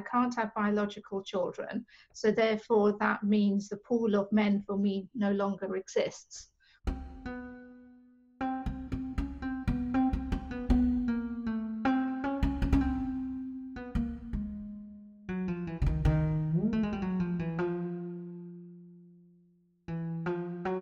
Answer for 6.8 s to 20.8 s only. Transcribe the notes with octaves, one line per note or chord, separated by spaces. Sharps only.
C4
B3
C4
C4
C4
C#4
C4
B3
C4
C4
C4
B3
B3
A#3
A3
C4
C#4
C#4
C#4
C#4
C4
B3
A#3
G#3
F#3
F3
E3
D3
D#3
D#3
A#3
A3
G#3
G3
F#3
F3
E3
F3
E3
F3
F#3